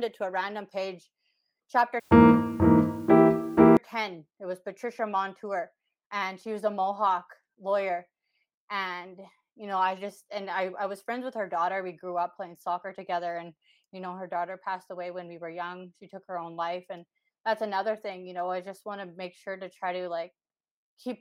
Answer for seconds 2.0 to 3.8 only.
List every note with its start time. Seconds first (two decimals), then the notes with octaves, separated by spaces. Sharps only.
2.11 G#2 E3 A#3
2.60 G#2 E3 A#3
3.08 E3 A#3 E4 G4
3.57 E3 A#3 E4 G4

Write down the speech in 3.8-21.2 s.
10 it was patricia monture and she was a mohawk lawyer. And you know i just and I, I was friends with her daughter. We grew up playing soccer together and you know her daughter passed away when we were young. She took her own life and that's another thing you know i just want to make sure to try to like keep